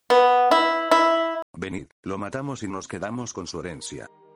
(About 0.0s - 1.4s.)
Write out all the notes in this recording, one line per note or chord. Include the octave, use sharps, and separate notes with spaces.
B3
E4
E4